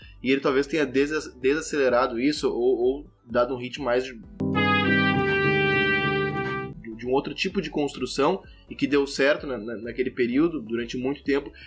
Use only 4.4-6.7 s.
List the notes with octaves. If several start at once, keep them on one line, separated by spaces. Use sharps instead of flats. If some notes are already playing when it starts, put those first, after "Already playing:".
Already playing: G2 D#3 G3 C4
G2 G#4
D#3 G3 C4 G4
D2 G4
D3 G#3 D#4
D2
D3 G#3 D#4
C2 G4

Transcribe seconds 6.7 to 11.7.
de, um outro tipo de construção e que deu certo na, na, naquele período, durante muito tempo.